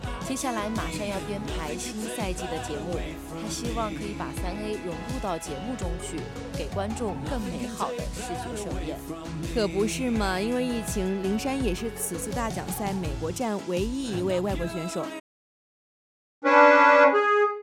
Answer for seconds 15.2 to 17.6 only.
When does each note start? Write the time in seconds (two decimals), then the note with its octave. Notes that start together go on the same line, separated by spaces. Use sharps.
16.44 C#4 D4 B4
17.13 G#4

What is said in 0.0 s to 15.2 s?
接下来马上要编排新赛季的节目。她希望可以把三 A 融入到节目中去，给观众更美好的视觉盛宴。可不是嘛？因为疫情，林珊也是此次大奖赛美国站唯一一位外国选手，